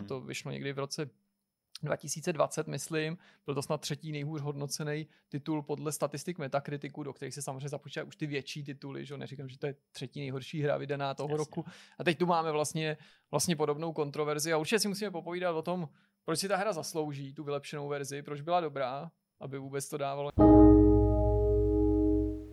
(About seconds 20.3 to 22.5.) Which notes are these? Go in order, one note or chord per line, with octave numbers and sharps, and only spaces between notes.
A#1 G#2 D#4 G#4 D#5